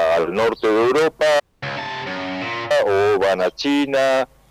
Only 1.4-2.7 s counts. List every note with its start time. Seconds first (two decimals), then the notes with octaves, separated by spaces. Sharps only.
1.63 C#2
1.77 C3 A5
2.07 F#2
2.41 A#2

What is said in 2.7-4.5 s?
o van a China.